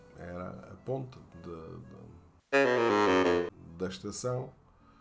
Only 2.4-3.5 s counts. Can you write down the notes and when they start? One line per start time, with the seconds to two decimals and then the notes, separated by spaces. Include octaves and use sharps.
2.53 C#3
2.65 B2
2.77 A#2
2.89 G#2
3.07 F#2
3.24 F2